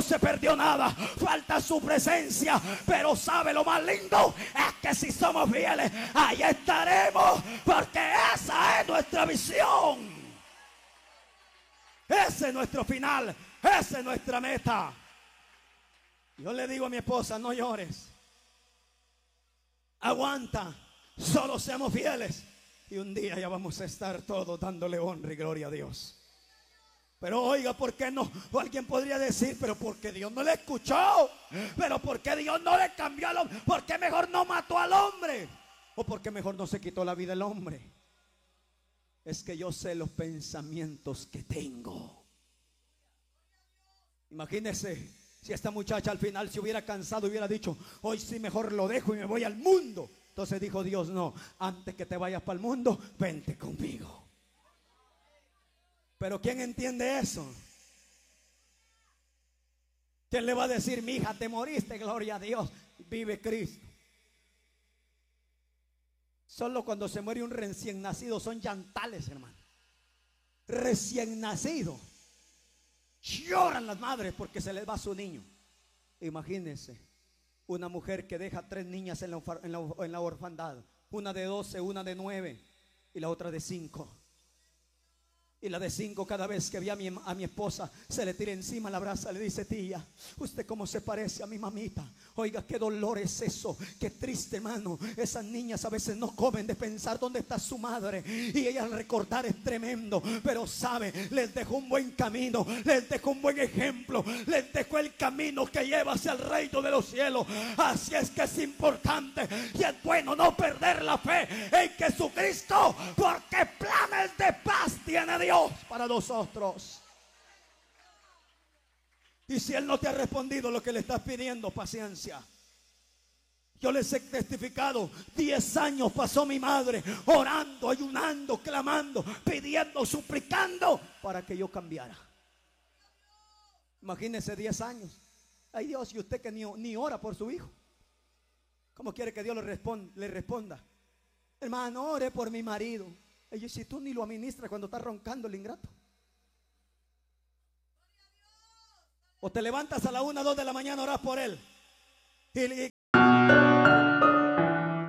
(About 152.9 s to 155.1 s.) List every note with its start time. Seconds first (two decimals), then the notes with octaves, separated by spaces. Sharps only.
153.14 B2 F6
153.49 D4 F#6
153.85 D3 F6
154.21 D4 D#6
154.58 E3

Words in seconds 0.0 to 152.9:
se perdió nada, falta su presencia. Pero sabe lo más lindo, es que si somos fieles, ahí estaremos, porque esa es nuestra visión. Ese es nuestro final. Esa es nuestra meta. Yo le digo a mi esposa, no llores. Aguanta. Solo seamos fieles. Y un día ya vamos a estar todos dándole honra y gloria a Dios. Pero oiga, ¿por qué no? O alguien podría decir, pero porque Dios no le escuchó. Pero porque Dios no le cambió al hombre. ¿Por qué mejor no mató al hombre? O porque mejor no se quitó la vida el hombre es que yo sé los pensamientos que tengo. Imagínese si esta muchacha al final se hubiera cansado hubiera dicho, hoy sí mejor lo dejo y me voy al mundo. Entonces dijo Dios, no, antes que te vayas para el mundo, vente conmigo. Pero ¿quién entiende eso? ¿Quién le va a decir, mi hija, te moriste, gloria a Dios, vive Cristo? Solo cuando se muere un recién nacido son llantales, hermano. Recién nacido. Lloran las madres porque se les va su niño. Imagínense, una mujer que deja tres niñas en la, en la orfandad. Una de doce, una de nueve y la otra de cinco. Y la de cinco, cada vez que ve a mi, esposa, se le tira encima, la abraza, le dice, tía, usted cómo se parece a mi mamita. Oiga, qué dolor es eso, qué triste, hermano. Esas niñas a veces no comen de pensar dónde está su madre. Y ella al recordar es tremendo. Pero sabe, les dejó un buen camino, les dejó un buen ejemplo, les dejó el camino que lleva hacia el reino de los cielos. Así es que es importante y es bueno no perder la fe en Jesucristo, porque planes de paz tiene Dios Dios para nosotros. Y si Él no te ha respondido lo que le estás pidiendo, paciencia. Yo les he testificado, 10 años pasó mi madre orando, ayunando, clamando, pidiendo, suplicando para que yo cambiara. Imagínense 10 años. Ay Dios, y usted que ni, ni ora por su hijo. ¿Cómo quiere que Dios le responda? Le responda? Hermano, ore por mi marido. Y si tú ni lo administras cuando está roncando el ingrato. O te levantas a la una, dos de la mañana, oras por él. y